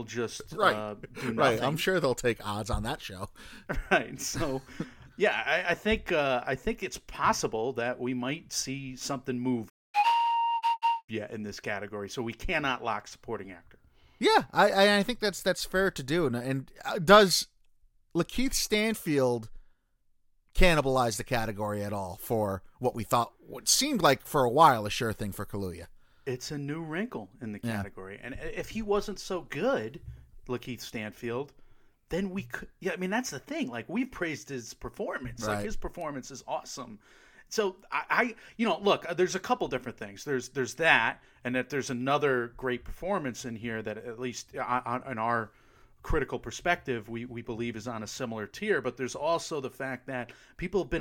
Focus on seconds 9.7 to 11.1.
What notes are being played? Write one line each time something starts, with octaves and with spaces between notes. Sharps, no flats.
G#5
A#5
A#5
A#5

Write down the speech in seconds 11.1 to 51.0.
yet in this category. So we cannot lock supporting actor. Yeah, I, I, think that's that's fair to do. And, and uh, does LaKeith Stanfield cannibalize the category at all for what we thought, what seemed like for a while, a sure thing for Kaluuya? It's a new wrinkle in the Yeah. category, and if he wasn't so good, LaKeith Stanfield, then we could. Yeah, I mean that's the thing. Like we've praised his performance. Like his performance is awesome. So I, I, you know, look, uh, there's a couple different things. There's there's that, and that there's another great performance in here that at least on, on our critical perspective we, we believe is on a similar tier. But there's also the fact that people have been